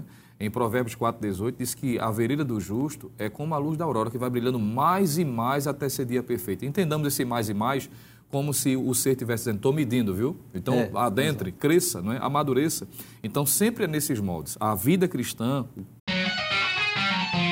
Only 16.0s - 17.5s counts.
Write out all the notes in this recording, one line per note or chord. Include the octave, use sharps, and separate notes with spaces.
F#3
F#5
D#5
G3
F#4
G#4
G3
F#3
A5
F3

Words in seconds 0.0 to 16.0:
é? Em Provérbios 4,18 diz que a vereda do justo é como a luz da aurora, que vai brilhando mais e mais até ser dia perfeito. Entendamos esse mais e mais como se o ser estivesse dizendo, estou medindo, viu? Então, É, adentre, cresça, não é? amadureça. Então, sempre é nesses moldes. A vida cristã, o